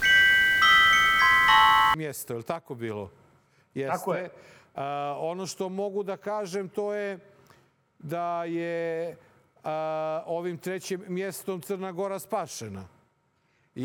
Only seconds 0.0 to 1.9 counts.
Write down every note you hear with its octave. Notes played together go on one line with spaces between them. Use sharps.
G6 B6 C#7 F#7
D#6 E6 B6 G7
C#7
C6 G#6 B6
A5 C6 C#6 E6 A#6 F#7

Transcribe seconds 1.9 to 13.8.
mjesto. Je li tako bilo? Jeste. Tako je. Uh, ono što mogu da kažem to je da je uh, ovim trećim mjestom Crna Gora spašena. Jel-